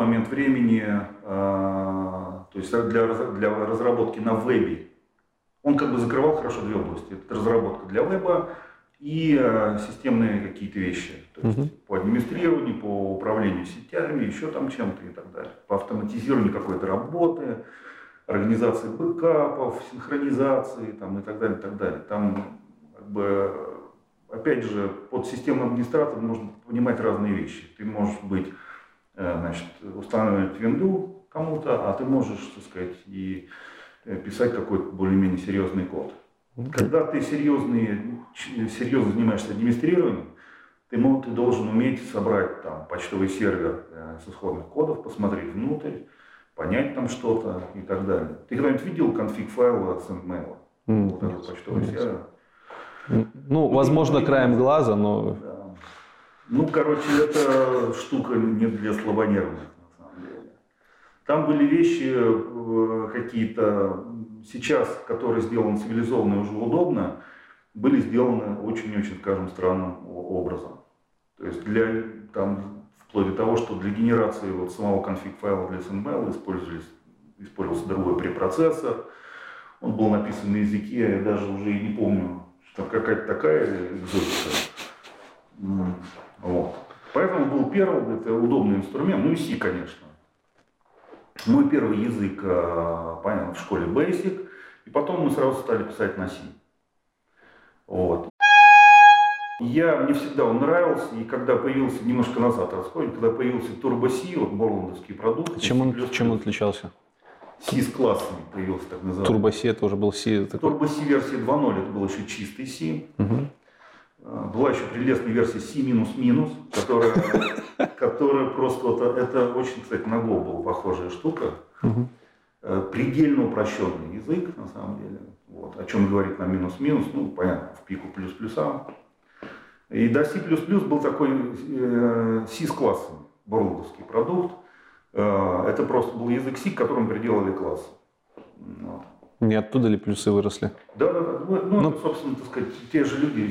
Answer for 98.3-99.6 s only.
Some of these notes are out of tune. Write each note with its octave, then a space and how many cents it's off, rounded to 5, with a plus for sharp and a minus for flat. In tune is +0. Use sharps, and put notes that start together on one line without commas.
G#5 -10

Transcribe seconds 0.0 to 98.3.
момент времени э, то есть для, для разработки на вебе, он как бы закрывал хорошо две области. Это разработка для веба и э, системные какие-то вещи. То есть угу. по администрированию, по управлению сетями, еще там чем-то и так далее. По автоматизированию какой-то работы, организации бэкапов, синхронизации там, и так далее, и так далее. Там как бы, опять же, под системным администратором можно понимать разные вещи. Ты можешь быть, э, значит, устанавливать винду, кому-то, а ты можешь, так сказать, и э, писать какой-то более-менее серьезный код. Когда ты серьезный, серьезно занимаешься администрированием, ты, ты должен уметь собрать там почтовый сервер э, с исходных кодов, посмотреть внутрь, понять там что-то и так далее. Ты когда-нибудь видел конфиг файла SendMail? Mm, вот этот почтовый сервер? Ну, возможно, краем глаза, но... Да. Ну, короче, это штука не для слабонервных. Там были вещи э, какие-то сейчас, которые сделаны цивилизованно и уже удобно, были сделаны очень-очень, скажем, странным образом. То есть для, там, вплоть до того, что для генерации вот самого конфиг файла для SNML использовался другой препроцессор. Он был написан на языке, я даже уже и не помню, что какая-то такая экзотика. Вот. Поэтому был Perl, это удобный инструмент, ну и C, конечно. Мой первый язык, э, понятно, в школе Basic, и потом мы сразу стали писать на C. Вот.